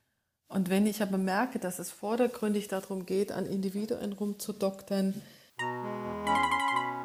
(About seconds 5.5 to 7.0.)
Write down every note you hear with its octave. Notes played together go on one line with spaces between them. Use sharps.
B2 A#5
G#3
E2
C#4 B5
C6
B5
C#4 C6
B5
C6
B2 B5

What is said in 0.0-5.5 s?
Und wenn ich aber merke, dass es vordergründig darum geht, an Individuen rumzudoktern,